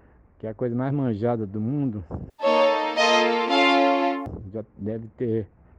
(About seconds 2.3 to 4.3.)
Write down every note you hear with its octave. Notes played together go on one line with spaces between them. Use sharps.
A#3 D#4 A4 C#5
A#3 F4 A4 D#5
C#4 F4 A4 F5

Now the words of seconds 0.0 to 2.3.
que é a coisa mais manjada do mundo,